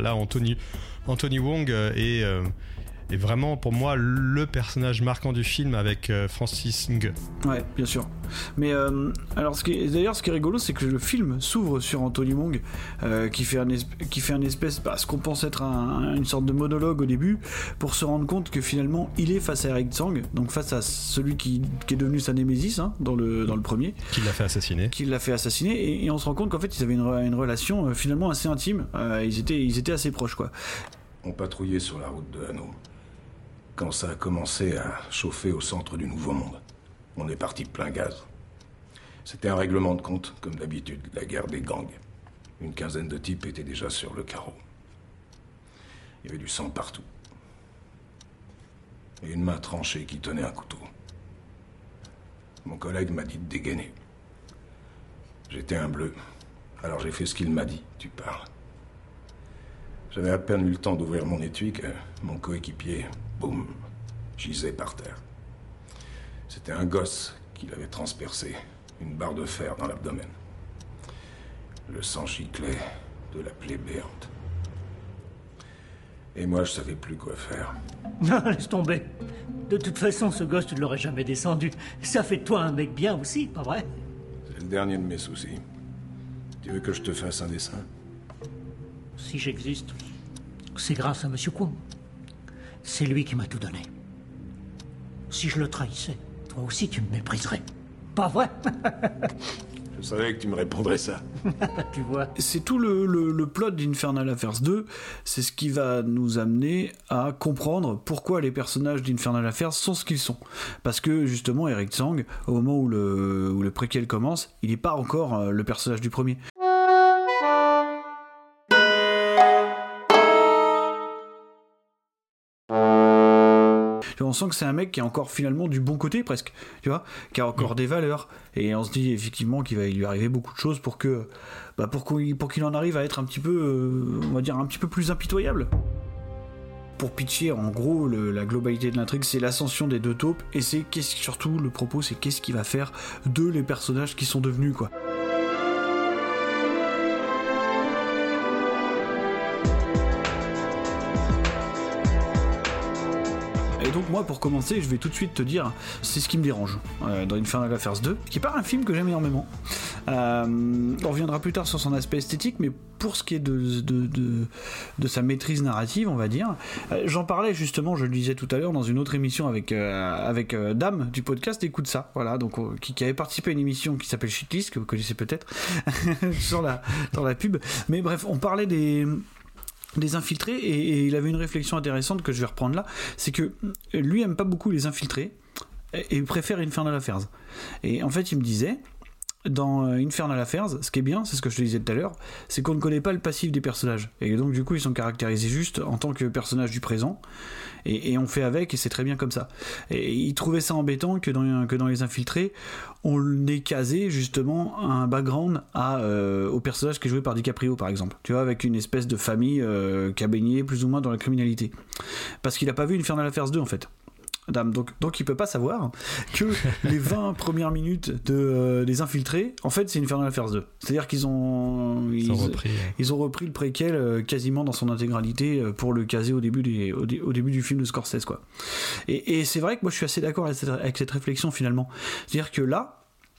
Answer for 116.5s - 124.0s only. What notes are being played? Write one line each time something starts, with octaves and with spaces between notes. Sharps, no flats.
F#4
F#4
B4
D4
G#3 B4
G#4 F#5
G#3 D#4 E4 A4
A2